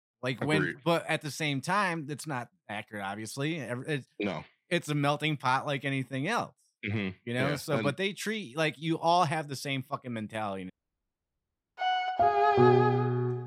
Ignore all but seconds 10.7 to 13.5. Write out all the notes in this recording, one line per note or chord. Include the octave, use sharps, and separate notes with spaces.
F#5
G#4 F5
B2